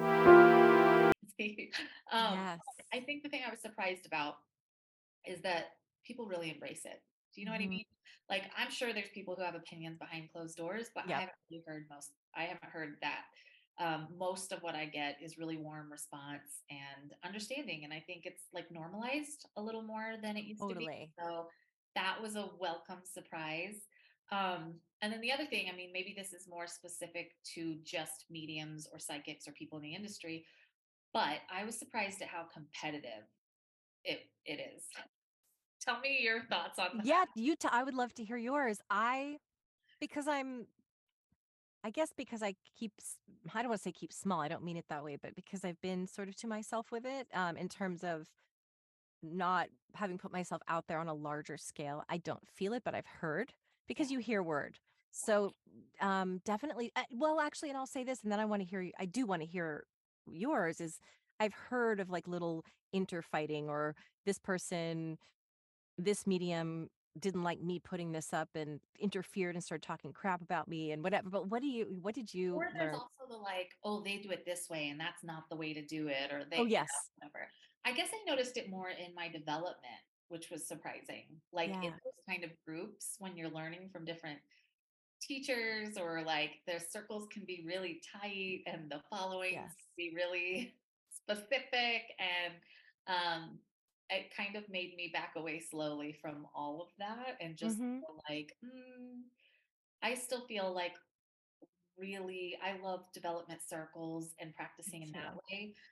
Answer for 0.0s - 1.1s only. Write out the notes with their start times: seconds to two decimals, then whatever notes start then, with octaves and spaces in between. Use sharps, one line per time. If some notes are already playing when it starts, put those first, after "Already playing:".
Already playing: E3 A#3 E4 G4
0.26 F4